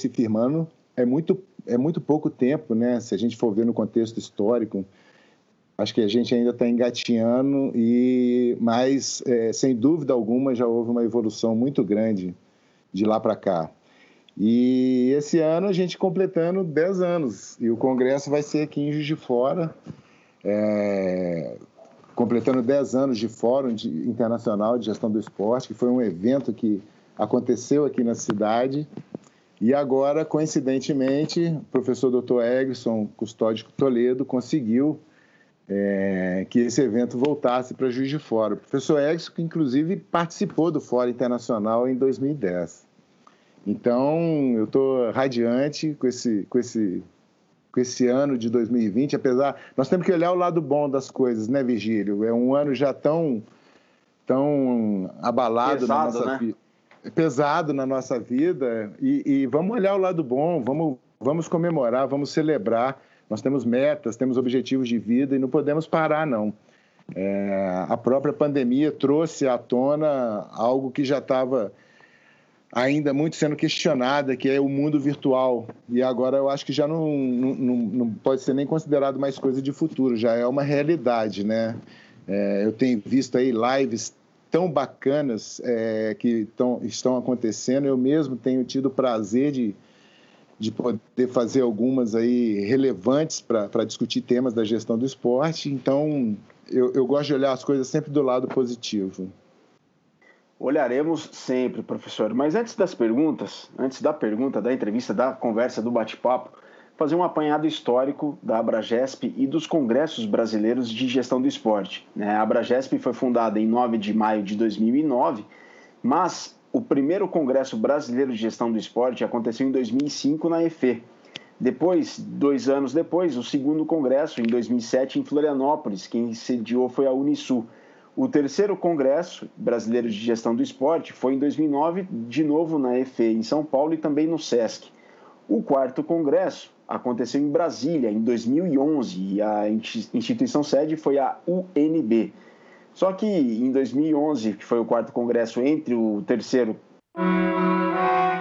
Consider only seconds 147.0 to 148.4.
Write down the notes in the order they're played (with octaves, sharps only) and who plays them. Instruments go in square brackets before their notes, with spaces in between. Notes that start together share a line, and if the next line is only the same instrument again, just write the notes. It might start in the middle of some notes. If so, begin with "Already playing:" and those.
[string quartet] F#3 [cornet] E4
[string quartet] F#3 [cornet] E4
[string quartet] F3 [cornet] F#4